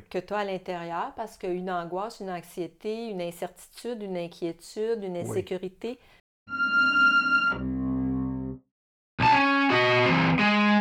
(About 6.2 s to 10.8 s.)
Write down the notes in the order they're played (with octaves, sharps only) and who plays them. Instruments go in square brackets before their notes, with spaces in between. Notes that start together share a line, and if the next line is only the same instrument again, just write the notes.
[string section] F6
C2
[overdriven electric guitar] B1 A5
C#4
F#4 D#5
E3 C4
G#3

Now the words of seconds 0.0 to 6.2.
que tu as à l'intérieur. Parce qu'une angoisse, une anxiété, une incertitude, une inquiétude, une insécurité,